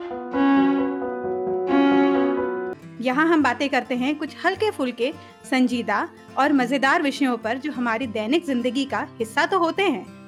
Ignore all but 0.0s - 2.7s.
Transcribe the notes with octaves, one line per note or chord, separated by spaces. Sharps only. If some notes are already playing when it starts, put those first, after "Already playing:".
Already playing: F4
B3
C#4 B4
F#3
B4
B3
F#3
F#3
C#4 F4
F#3
B3
B4